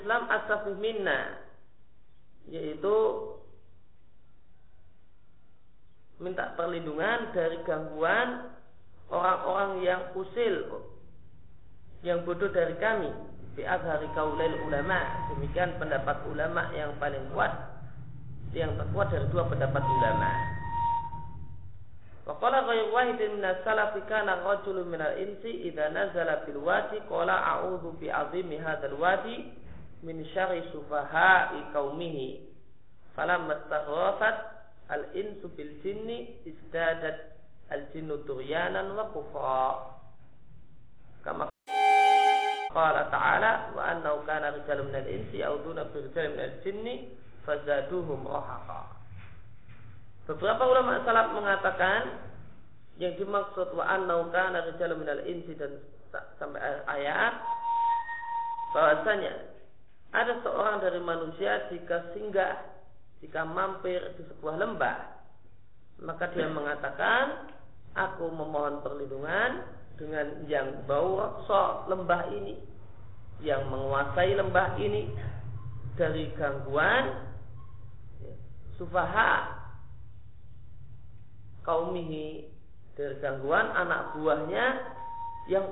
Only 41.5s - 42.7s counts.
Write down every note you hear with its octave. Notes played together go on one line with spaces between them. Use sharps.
G#4 G5